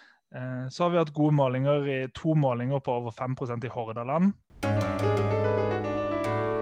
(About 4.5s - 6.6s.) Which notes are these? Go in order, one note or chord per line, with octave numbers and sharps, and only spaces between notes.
G#2 C#4
D4
F#2
G#2 G#4
G#2 G#4
A4
B4
G#4
F#4
D4
D4
E4
A2 F#4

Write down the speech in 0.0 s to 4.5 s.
Eh, så har vi hatt gode målinger i to målinger på over 5% i Hordaland.